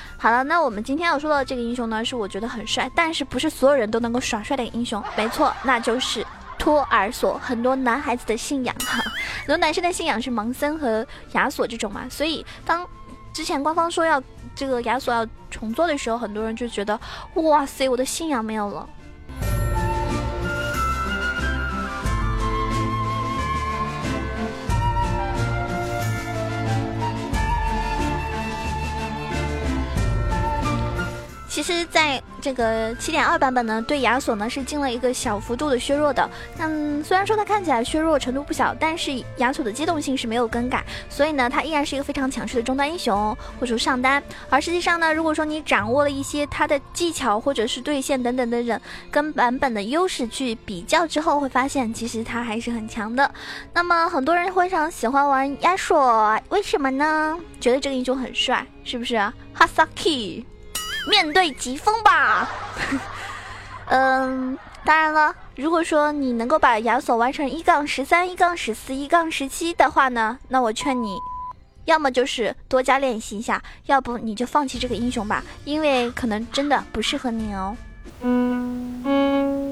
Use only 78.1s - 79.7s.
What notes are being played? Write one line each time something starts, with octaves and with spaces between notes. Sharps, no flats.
B3
C#4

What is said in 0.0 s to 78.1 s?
好了，那我们今天要说到的这个英雄呢，是我觉得很帅，但是不是所有人都能够耍帅的英雄。没错，那就是托儿索，很多男孩子的信仰哈，很多男生的信仰是盲森和亚索这种嘛，所以当。之前官方说要这个亚索要重做的时候，很多人就觉得，哇塞，我的信仰没有了。其实，在这个七点二版本呢，对亚索呢是进了一个小幅度的削弱的。嗯，虽然说它看起来削弱程度不小，但是亚索的机动性是没有更改，所以呢，它依然是一个非常强势的中单英雄，或者说上单。而实际上呢，如果说你掌握了一些它的技巧或者是对线等等的人跟版本的优势去比较之后，会发现其实它还是很强的。那么很多人非常喜欢玩亚索，为什么呢？觉得这个英雄很帅，是不是？哈萨克。面对疾风吧，嗯，当然了，如果说你能够把亚索玩成一杠十三、一杠十四、一杠十七的话呢，那我劝你，要么就是多加练习一下，要不你就放弃这个英雄吧，因为可能真的不适合你哦。